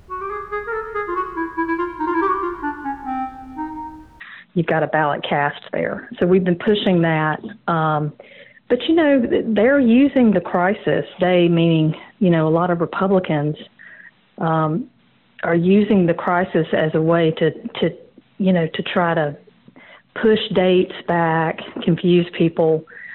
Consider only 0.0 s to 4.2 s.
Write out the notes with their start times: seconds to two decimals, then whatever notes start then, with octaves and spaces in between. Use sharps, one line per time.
0.10 F#4
0.21 G4
0.31 G#4
0.52 G#4
0.67 A#4
0.73 A4
0.95 G#4
1.08 F4
1.16 F#4
1.37 E4
1.57 E4
1.68 E4
1.78 F4
2.00 D#4
2.07 F4
2.14 E4
2.22 G4
2.28 F#4
2.42 F4
2.63 D4
2.84 C#4
3.06 C4
3.57 D#4